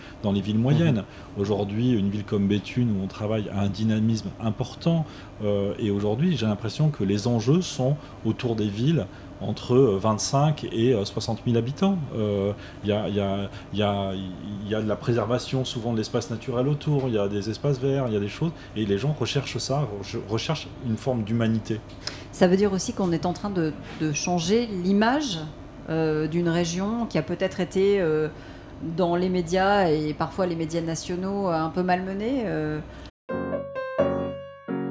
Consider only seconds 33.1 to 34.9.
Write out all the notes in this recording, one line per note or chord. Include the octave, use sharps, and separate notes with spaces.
F2 C#3 F#3 A#3 C5
C#5
C5
F2 C#3 F#3 A#3 C#5
C#3 F#3 A#3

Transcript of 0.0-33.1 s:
dans les villes moyennes. Aujourd'hui, une ville comme Béthune, où on travaille, a un dynamisme important. euh, et aujourd'hui, j'ai l'impression que les enjeux sont autour des villes entre euh, 25 et euh, 60 000 habitants. Euh, Il y, a, il y, a, de la préservation souvent de l'espace naturel autour, il y a des espaces verts, il y a des choses, et les gens recherchent ça, re- recherchent une forme d'humanité. Ça veut dire aussi qu'on est en train de, changer l'image euh, d'une région qui a peut-être été euh, dans les médias et parfois les médias nationaux euh, un peu malmenée, euh,